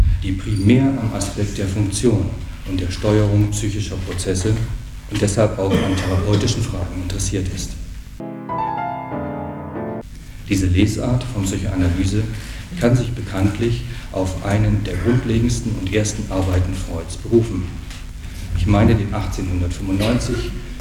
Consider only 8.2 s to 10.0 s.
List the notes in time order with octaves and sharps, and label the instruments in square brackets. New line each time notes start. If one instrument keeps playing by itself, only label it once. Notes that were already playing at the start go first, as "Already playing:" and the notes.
Already playing: [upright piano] C3 E3 G#3 C4 E4
[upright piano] C2 C3 E3 [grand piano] B5
[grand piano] A5
G#5
F5 A5
[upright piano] F1 E2 D3 G#3 D4
B1 A2 F3 A3 D4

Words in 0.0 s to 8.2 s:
die primär am Aspekt der Funktion und der Steuerung psychischer Prozesse und deshalb auch an therapeutischen Fragen interessiert ist.